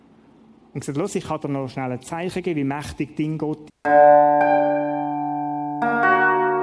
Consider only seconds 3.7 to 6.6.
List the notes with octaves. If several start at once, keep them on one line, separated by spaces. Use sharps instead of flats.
D3
G5
A#3
F#4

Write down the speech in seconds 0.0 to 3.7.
Und gesagt, los, ich kann dir noch schnell ein Zeichen geben, wie mächtig dein Gott